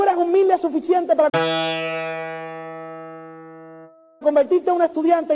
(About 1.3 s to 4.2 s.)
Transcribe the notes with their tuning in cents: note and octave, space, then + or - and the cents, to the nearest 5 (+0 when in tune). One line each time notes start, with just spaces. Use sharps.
E3 -30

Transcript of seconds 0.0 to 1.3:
eres humilde suficiente para